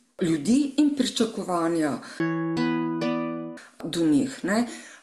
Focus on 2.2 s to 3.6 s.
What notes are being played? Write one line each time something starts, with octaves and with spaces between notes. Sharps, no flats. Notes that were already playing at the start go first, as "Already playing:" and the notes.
Already playing: E3 C#5
B3 B4
B3 D5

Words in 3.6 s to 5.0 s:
do njih, ne.